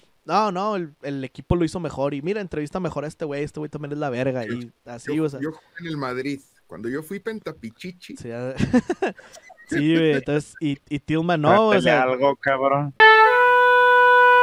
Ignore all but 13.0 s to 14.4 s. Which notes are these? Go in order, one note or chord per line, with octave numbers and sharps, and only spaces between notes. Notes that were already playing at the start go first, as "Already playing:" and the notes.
Already playing: A4
B4